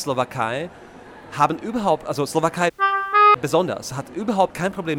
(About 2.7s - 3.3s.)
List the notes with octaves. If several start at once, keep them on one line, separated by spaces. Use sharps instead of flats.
G4
G#4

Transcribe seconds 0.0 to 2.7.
Slowakei, haben überhaupt, also Slowakei